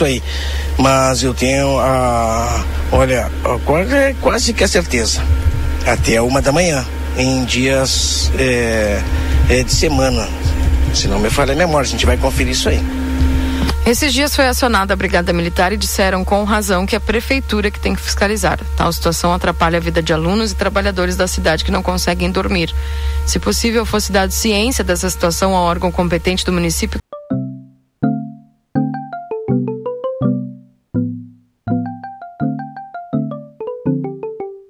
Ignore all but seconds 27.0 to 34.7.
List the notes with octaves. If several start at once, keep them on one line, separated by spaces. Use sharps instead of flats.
D5
C3 G3 C4 E5
D3 A3 C4 F5
D3 A3 C4 G5
G5
F5
A4
C3 G3 B3 G4
A4
B4
C5
C3 G3 B3 D5
A2 F3 B3
A2 F3 B3 F5
G5
G5
F5
D3 A3 C4 F5
G5
G5
F5
D3 A3 C4 E5
D5
A4
B4
D3 F3 C4 A4
G4
A4
G4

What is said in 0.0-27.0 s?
aí. Mas eu tenho a, olha, quase, quase que a certeza. Até uma da manhã, em dias é, é, de semana. Se não me falha a memória, a gente vai conferir isso aí. Esses dias foi acionada a Brigada Militar e disseram com razão que é a prefeitura que tem que fiscalizar. Tal situação atrapalha a vida de alunos e trabalhadores da cidade que não conseguem dormir. Se possível, fosse dado ciência dessa situação ao órgão competente do município